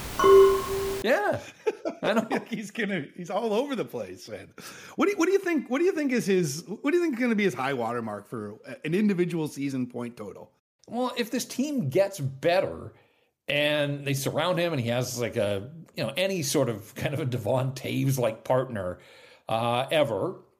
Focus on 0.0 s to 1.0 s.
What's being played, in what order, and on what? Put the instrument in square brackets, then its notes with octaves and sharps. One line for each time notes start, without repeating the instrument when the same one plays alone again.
[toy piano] G4 C6 C#6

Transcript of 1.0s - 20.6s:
Yeah. I know he's gonna he's all over the place, man. What do you, what do you think what do you think is his what do you think is going to be his high water mark for an individual season point total? Well, if this team gets better and they surround him and he has like a you know any sort of kind of a Devon Toews like partner uh, ever,